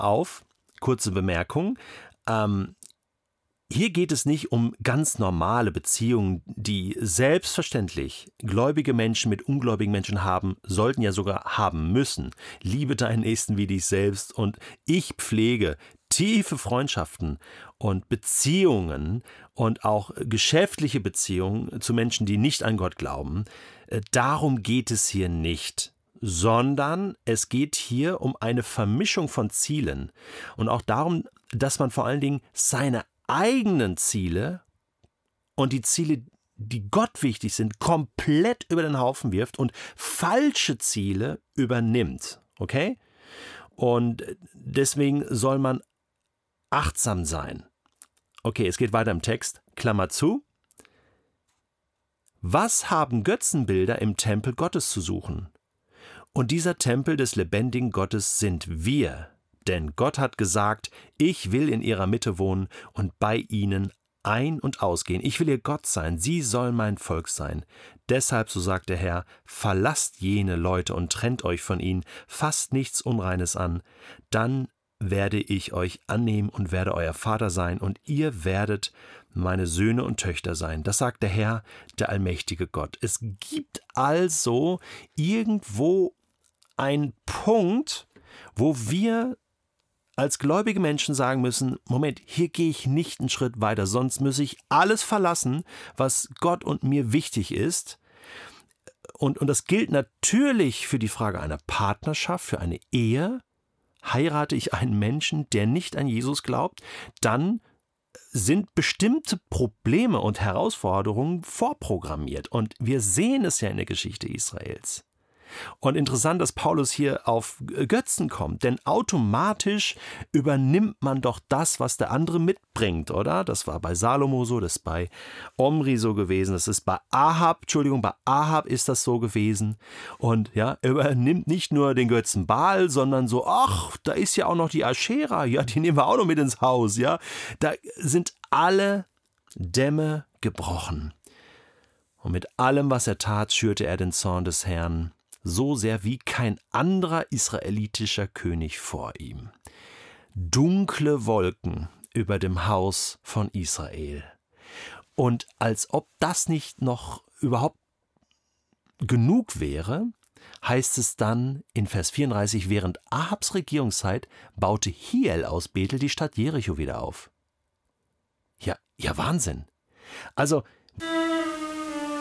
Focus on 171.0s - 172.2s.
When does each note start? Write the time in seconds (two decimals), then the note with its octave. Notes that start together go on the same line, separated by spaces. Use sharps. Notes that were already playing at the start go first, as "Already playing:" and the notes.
Already playing: E4
171.38 D#4
171.90 D4